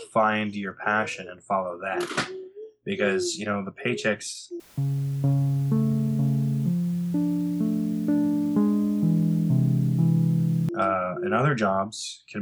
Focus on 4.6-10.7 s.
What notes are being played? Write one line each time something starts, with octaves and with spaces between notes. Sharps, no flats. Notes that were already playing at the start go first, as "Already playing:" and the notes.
C#3
C#3
A3
C#3
F3
D4
A3
D4
G#3
E3
C3
E3